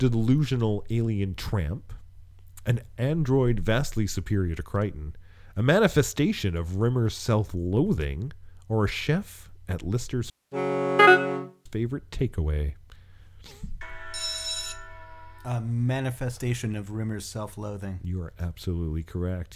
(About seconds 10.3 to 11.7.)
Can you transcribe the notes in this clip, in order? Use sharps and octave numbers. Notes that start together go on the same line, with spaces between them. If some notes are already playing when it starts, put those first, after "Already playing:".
C#3 F#3
G#4
F#4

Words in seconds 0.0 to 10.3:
delusional alien tramp? an android vastly superior to Kryten, a manifestation of Rimmer's self loathing, or a chef at Lister's